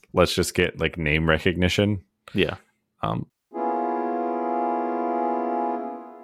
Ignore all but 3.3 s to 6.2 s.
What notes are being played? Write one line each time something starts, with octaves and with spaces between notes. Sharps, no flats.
A#3 B3 C#4 E4 F4 G#4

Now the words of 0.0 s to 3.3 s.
Let's just get like name recognition yeah. um,